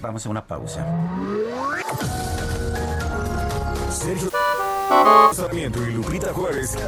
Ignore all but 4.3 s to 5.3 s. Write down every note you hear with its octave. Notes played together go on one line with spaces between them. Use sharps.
B4 D5
G4
C4 D4 F#4 E5 F#5 D6
A3 G#4 C#5 D#5 C6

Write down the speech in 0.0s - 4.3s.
vamos a una pausa. Sergio